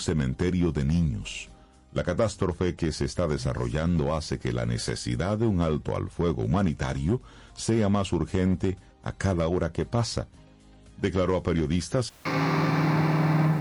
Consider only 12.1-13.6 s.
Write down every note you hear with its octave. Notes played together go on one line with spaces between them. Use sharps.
D#3 F3 C#4 D#4 G4 C5